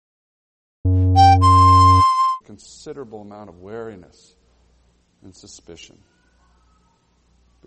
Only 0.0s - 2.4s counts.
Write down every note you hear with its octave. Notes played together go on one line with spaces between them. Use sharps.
F#2
G5
C6